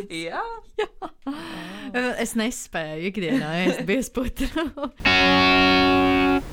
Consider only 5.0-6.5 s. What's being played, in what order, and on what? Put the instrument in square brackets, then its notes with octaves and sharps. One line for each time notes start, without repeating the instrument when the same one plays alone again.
[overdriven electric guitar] C#4 F#4